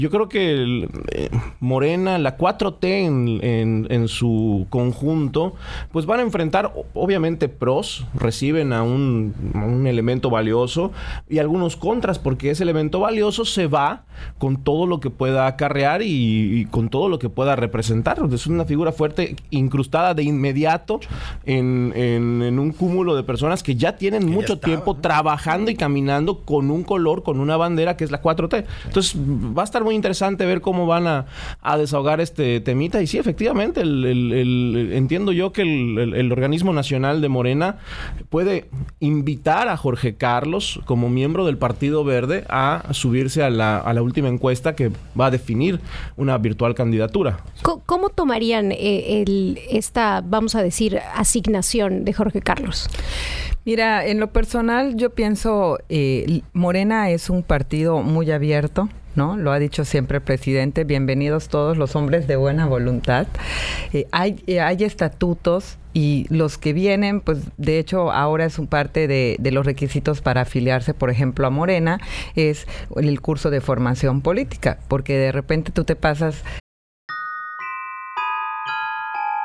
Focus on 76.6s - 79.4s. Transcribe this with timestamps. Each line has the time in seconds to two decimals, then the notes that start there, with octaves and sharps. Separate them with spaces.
77.09 D#6 F#6 A#6
77.59 C6 B6 D7 E7
78.17 A5 B5 D#6 G#6 D#7
78.66 A5 F6 G#6 D#7 F#7 G7
79.14 G#5 A5 D7